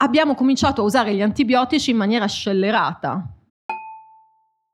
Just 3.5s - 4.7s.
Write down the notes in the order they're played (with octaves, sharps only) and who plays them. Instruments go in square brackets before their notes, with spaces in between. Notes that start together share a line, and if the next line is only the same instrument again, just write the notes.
[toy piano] A5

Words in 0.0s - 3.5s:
abbiamo cominciato a usare gli antibiotici in maniera scellerata,